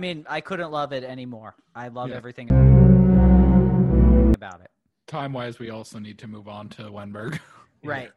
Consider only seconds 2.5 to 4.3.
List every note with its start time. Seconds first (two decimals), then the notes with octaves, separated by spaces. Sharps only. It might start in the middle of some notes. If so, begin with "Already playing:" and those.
Already playing: C2 C3
2.71 F#3
3.09 C2 C3
3.86 B1 A2 E3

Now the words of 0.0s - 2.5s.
mean, I couldn't love it anymore. I love Yeah. everything